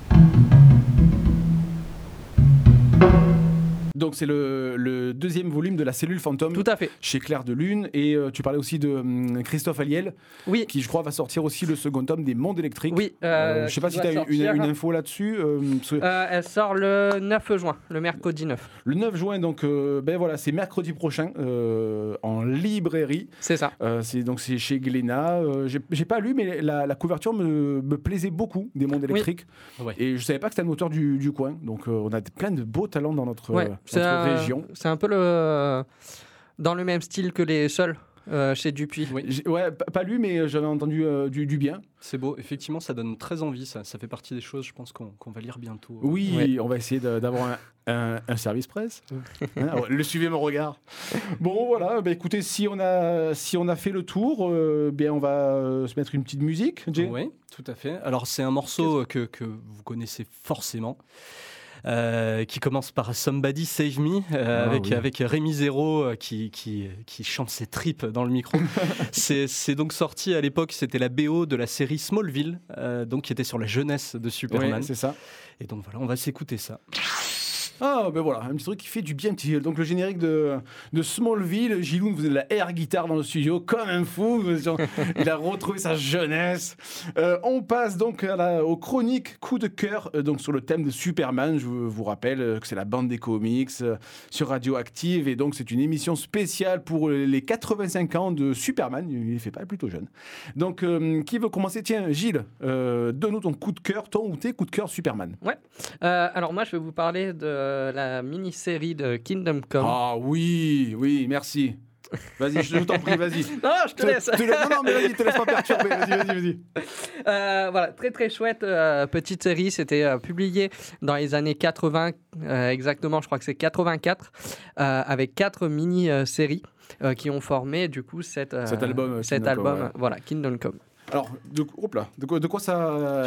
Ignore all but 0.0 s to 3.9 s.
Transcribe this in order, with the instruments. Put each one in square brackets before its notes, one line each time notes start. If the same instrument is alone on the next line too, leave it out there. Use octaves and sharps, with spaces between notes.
[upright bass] F#3
E3
B2
C#3
B2
E3
F#3
E3
C#3
B2
E3
F#3
E3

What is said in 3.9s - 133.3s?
Donc c'est le, le deuxième volume de la cellule fantôme Tout à fait. chez Claire de Lune. Et euh, tu parlais aussi de hum, Christophe Aliel, Oui. qui je crois va sortir aussi le second tome des Mondes électriques. Oui, Euh, euh, je sais pas si tu as une, info là-dessus. euh, Euh, elle sort le 9 juin, le mercredi 9. Le 9 juin, donc euh, ben voilà, c'est mercredi prochain euh, en librairie. C'est ça. Euh, c'est donc c'est chez Glénat. Euh, j'ai j'ai pas lu, mais la, la couverture me, me plaisait beaucoup des Mondes électriques. Et je savais pas que c'était un auteur du, du coin. Donc euh, on a plein de beaux talents dans notre, Ouais, euh, c'est notre un- région. C'est un peu le dans le même style que les seuls euh, chez Dupuis. Oui. Ouais, pas lu, mais j'avais entendu euh, du, du bien. C'est beau, effectivement, ça donne très envie. Ça, ça fait partie des choses, je pense, qu'on va lire bientôt. Oui, Ouais. on va essayer d'avoir un, un- un service presse. Hein, le suivez mon regard. Bon, voilà. bah, écoutez, si on a si on a fait le tour, euh, bien on va euh, se mettre une petite musique. Jay. Oui, tout à fait. Alors, c'est un morceau que, que vous connaissez forcément. Euh, qui commence par Somebody Save Me euh, Ah avec, oui. avec Rémi Zéro euh, qui, qui, qui chante ses tripes dans le micro. c'est donc sorti à l'époque, c'était la BO de la série Smallville, euh, donc qui était sur la jeunesse de Superman. c'est ça. Et donc voilà, on va s'écouter ça. Ah, ben voilà, un petit truc qui fait du bien. petit- Donc, le générique de, de Smallville, Gilou faisait de la air guitare dans le studio, comme un fou. Il a retrouvé sa jeunesse. Euh, on passe donc à la- aux chroniques coup de cœur, euh, donc sur le thème de Superman. Je vous, rappelle euh, que c'est la bande des comics sur Radioactive. Et donc, c'est une émission spéciale pour les 85 ans de Superman. Il ne fait pas plutôt jeune. Donc, qui veut commencer? Tiens, Gilles, donne-nous ton coup de cœur, ton ou tes coups de cœur Superman. Euh, alors moi, je vais vous parler de la mini-série de Kingdom Come. Ah oui, oui, merci. Vas-y, je t'en prie, vas-y. Non, je te laisse. te laisse- non, non, mais vas-y, te laisse pas perturber. Vas-y, vas-y, vas-y. Euh, voilà, très très chouette euh, petite série. C'était euh, publié dans les années 80, euh, exactement, je crois que c'est 84, euh, avec quatre mini-séries qui ont formé du coup cette, euh, Cet album, euh, cet Kingdom Come, album, ouais. voilà, Kingdom Come. Alors, de, hop là, de, quoi, de quoi ça.